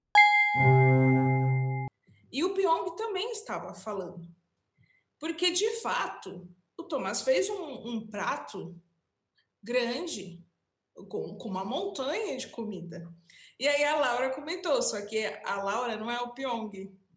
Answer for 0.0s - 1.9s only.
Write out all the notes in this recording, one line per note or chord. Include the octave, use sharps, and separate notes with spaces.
G#5 C7
C3